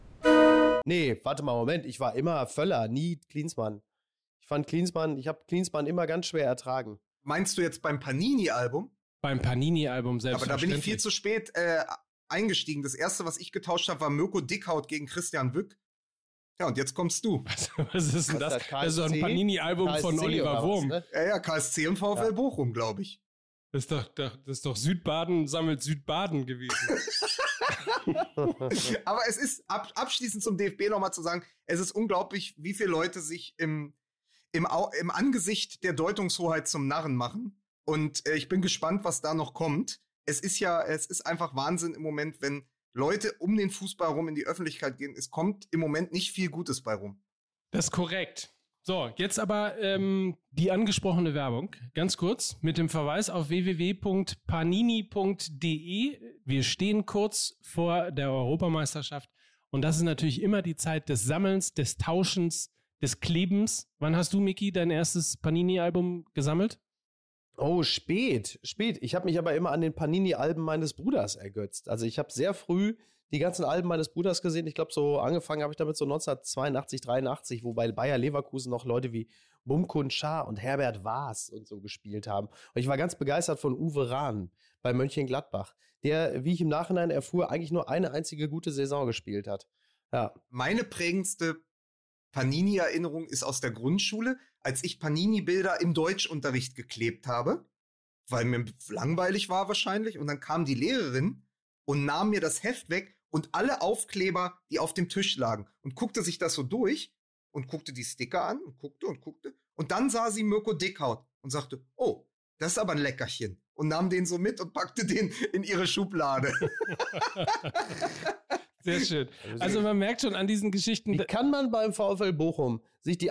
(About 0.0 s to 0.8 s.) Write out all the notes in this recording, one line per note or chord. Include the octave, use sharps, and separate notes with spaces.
A#2 D#4 B4 D#5